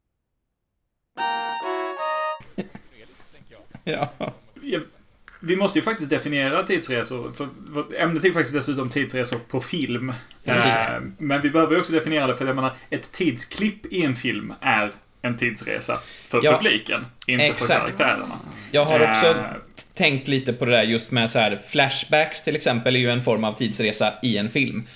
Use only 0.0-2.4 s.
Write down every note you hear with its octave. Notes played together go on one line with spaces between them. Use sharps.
A#3 G5 A#5
E4 F#4 C#5
D#5 A#5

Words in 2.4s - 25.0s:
kontinuerligt, tänker jag. ja. Vi måste ju faktiskt definiera tidsresor. För för ämnet är faktiskt dessutom tidsresor på film. Eh, Men vi behöver ju också definiera det för jag menar, ett tidsklipp i en film är en tidsresa för Ja, publiken. Inte för exakt. karaktärerna. Jag har också Eh, tänkt lite på det där just med så här flashbacks till exempel är ju en form av tidsresa i en film.